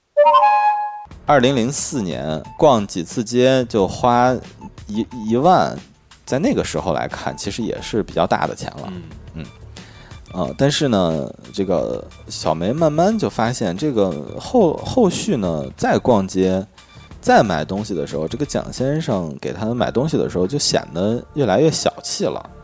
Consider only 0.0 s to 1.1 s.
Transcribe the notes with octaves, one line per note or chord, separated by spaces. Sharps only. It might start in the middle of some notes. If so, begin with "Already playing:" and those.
D5
A#5
C6
G#5